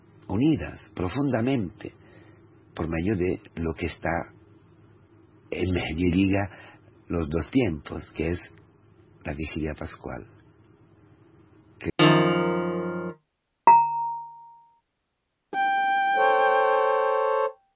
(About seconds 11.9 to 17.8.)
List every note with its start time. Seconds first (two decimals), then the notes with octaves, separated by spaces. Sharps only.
11.99 F#2 D#3 F3
13.67 A#5
15.55 G5
16.16 A4 C5 C#5